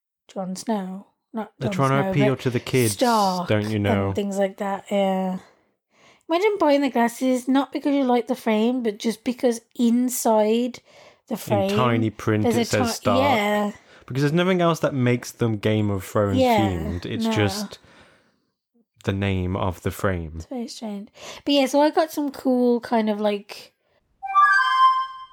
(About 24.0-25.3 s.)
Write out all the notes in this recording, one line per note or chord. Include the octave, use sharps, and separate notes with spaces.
G5
D6
G#6
G6
C6